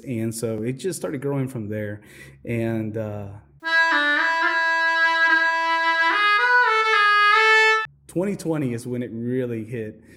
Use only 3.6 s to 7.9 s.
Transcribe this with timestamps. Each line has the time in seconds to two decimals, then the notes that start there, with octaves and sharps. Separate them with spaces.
3.65 E4
3.92 D4
4.19 E4
4.42 F4
4.47 E4
5.29 E4
6.11 G#4
6.39 B4
6.66 A4
6.83 A4
6.93 G#4
7.34 A4